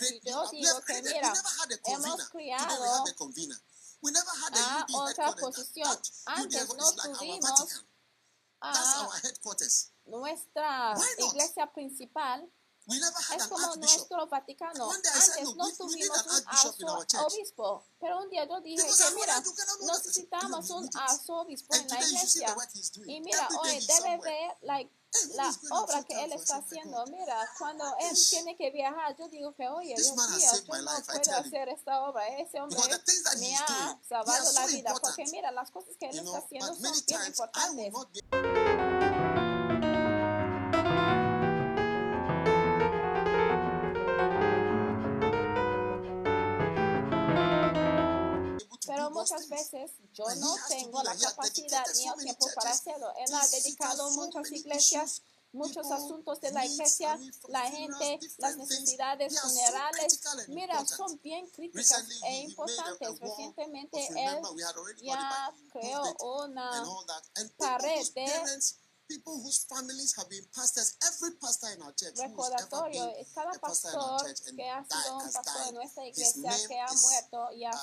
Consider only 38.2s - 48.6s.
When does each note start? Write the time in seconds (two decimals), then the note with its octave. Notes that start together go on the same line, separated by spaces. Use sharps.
38.32 F#2 C5
38.44 A#4
38.49 F#2
38.55 A4
38.66 F2 G#4
38.79 F#4
38.83 F2
38.90 F#4
39.01 G2 G4
39.12 F#4
39.19 E3 E4
39.36 A#2 F4
39.52 F#3
39.70 A#2 E4
39.82 D#4
39.88 F#3
39.94 D#4
40.05 G#2
40.23 G#2
40.39 F#2
40.56 F#2
40.73 G#2 E4
40.85 F4
40.90 E3
40.97 F4
41.08 A#2 F#4
41.25 A#2
41.42 E3 G4
41.60 E3
41.77 A#2 G#4
41.95 F#3
42.12 F2
42.29 E3
42.46 F3 A4
42.64 E2
42.80 F3 A#4
42.92 G#4
42.98 F3 F#4
43.15 F3 G4
43.26 G#4
43.32 F3 A#4
43.38 A4
43.49 E2 F#4
43.66 E2
43.83 F#3 G#4
43.95 A#4
44.01 F#3
44.08 C5
44.18 F3 F#4
44.31 G4
44.36 G#2
44.41 G#4
44.52 F#3
44.71 A2
44.87 F#2
45.04 C#3
45.21 G#2 A4
45.33 A#4
45.38 G#2
45.44 A#4
45.56 F#3 B4
45.74 F#3
45.90 F#3
46.08 F#3
46.25 G2 A4
46.43 G2
46.60 E3 G#4
46.76 A2 G4
46.94 C#3
47.12 F3 E4
47.29 E3 D#4
47.36 F4
47.40 E4
47.46 E3
47.51 D#4
47.63 F2 E4
47.75 D#4
47.81 F2 E4
47.98 F2 E4
48.15 F#3
48.32 F#2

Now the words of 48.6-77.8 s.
Pero muchas veces yo no tengo la capacidad ni el tiempo para hacerlo. Él ha dedicado muchas iglesias muchos asuntos de la iglesia, la gente, las necesidades funerales. Mira, son bien críticas e importantes. Recientemente él ya creó una pared de people whose families have been pastors, every pastor in our church Recordatorio, cada pastor, pastor que ha sido pastor nuestra iglesia que ha muerto y